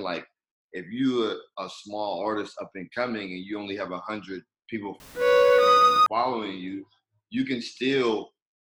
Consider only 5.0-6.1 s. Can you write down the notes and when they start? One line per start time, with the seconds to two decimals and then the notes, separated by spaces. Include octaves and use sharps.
5.18 B4 C#5
5.61 D#6